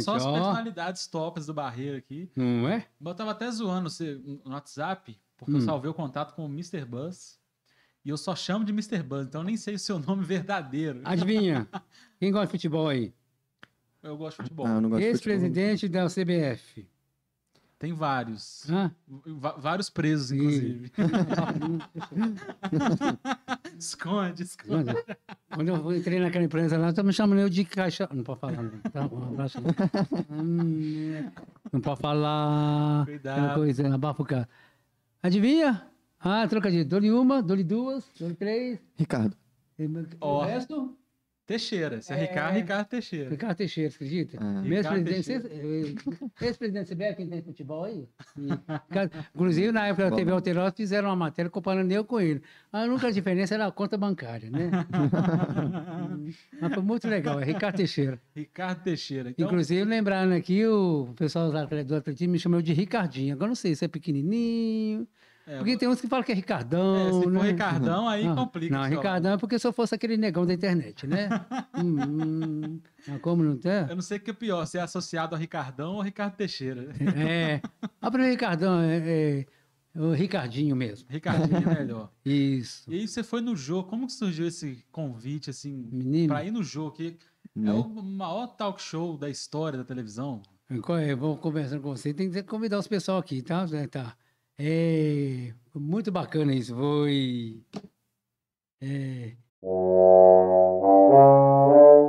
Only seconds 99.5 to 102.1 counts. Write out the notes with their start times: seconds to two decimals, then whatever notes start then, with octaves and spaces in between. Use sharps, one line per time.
99.65 F#2
100.79 G2
101.08 C#3
101.65 D3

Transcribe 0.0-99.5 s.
só as Ó. personalidades tops do Barreiro aqui. Não é? Eu tava até zoando você no WhatsApp, porque eu Hum. salvei o contato com o Mr. Buzz. E eu só chamo de Mr. Buzz, então eu nem sei o seu nome verdadeiro. Adivinha? Quem gosta de futebol aí? Eu gosto de futebol. Ah, eu não gosto de futebol. Ex-presidente da CBF. Tem vários. Hã? Vários presos, Ih. inclusive. esconde, esconde. Quando eu entrei naquela empresa lá, estão me chamando eu de caixa. Não pode falar, não. Tá bom, abraço. Hum, Não pode falar. Cuidado. Coisa, abafa o cara. Adivinha? Ah, trocadilho. Dou-lhe uma, dou-lhe duas, dou-lhe três. Ricardo. E Ó. O resto? Teixeira. Se é, É. Ricardo, Ricardo Teixeira. Ricardo Teixeira, você acredita? Ah. Mesmo Ricardo presidente, ex-presidente CBF, quem tem futebol aí? Cara, inclusive, na época da. TV Alterosa, fizeram uma matéria comparando eu com ele. A única diferença era a conta bancária, né? Mas foi muito legal, é Ricardo Teixeira. Ricardo Teixeira. Então, Inclusive, lembrando aqui, o pessoal do atletismo me chamou de Ricardinho. Agora não sei se é pequenininho. É, Porque tem uns que falam que é Ricardão. é, se for né? Ricardão, aí não, complica. Não, Ricardão é porque se eu fosse aquele negão da internet, né? hum, hum, mas como não tem? Eu não sei o que é pior, se é associado a Ricardão ou Ricardo Teixeira. É. Ah, para Ricardão, é, é o Ricardinho mesmo. Ricardinho é melhor. Isso. E aí você foi no jogo, como que surgiu esse convite, assim, Menino, pra ir no jogo? Que é Né? o maior talk show da história da televisão. qual é? eu vou conversando com você. Tem que convidar os pessoal aqui, tá? É, Tá. É, muito bacana isso. Foi. É,